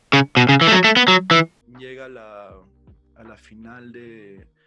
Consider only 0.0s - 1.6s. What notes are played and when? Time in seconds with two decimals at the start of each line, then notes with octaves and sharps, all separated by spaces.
0.13 C#3
0.37 B2
0.49 C#3
0.61 E3
0.68 A3
0.72 F#3
0.84 A3
0.96 B3
1.08 F#3
1.31 E3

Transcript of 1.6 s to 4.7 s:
llega a la, a la final de,